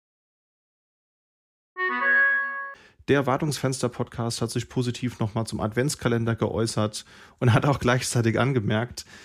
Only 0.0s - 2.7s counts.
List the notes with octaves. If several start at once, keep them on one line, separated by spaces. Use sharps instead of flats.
F#4
B3
C#5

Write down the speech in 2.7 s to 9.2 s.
Der Wartungsfenster-Podcast hat sich positiv nochmal zum Adventskalender geäußert und hat auch gleichzeitig angemerkt,